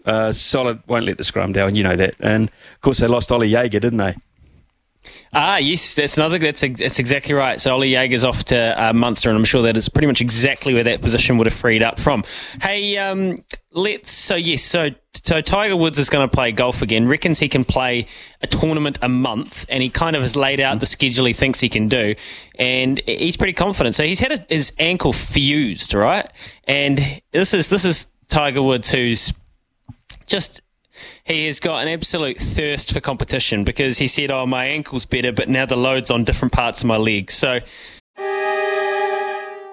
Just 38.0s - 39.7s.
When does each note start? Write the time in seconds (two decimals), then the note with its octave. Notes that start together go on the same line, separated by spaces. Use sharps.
38.20 G4 G#4 D#5 G#5